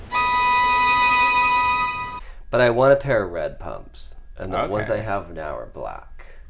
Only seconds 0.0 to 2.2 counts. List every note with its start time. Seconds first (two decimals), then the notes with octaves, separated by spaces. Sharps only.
0.12 B5 D#6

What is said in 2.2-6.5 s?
but I want a pair of red pumps, and the ones I have now are black.